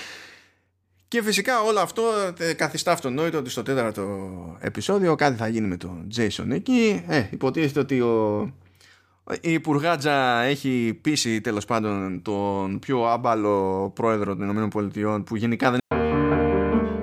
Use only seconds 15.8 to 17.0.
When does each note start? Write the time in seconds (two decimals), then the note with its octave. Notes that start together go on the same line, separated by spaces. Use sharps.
15.91 D#2
16.12 D3
16.31 D#2
16.52 G3
16.72 A3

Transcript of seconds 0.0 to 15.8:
Και φυσικά όλο αυτό ε, καθιστά αυτονόητο ότι στο τέταρτο επεισόδιο κάτι θα γίνει με τον Jason εκεί. Ε, υποτίθεται ότι ο, η Υπουργάτζα έχει πείσει τέλος πάντων τον πιο άμπαλο πρόεδρο των ΗΠΑ που γενικά δεν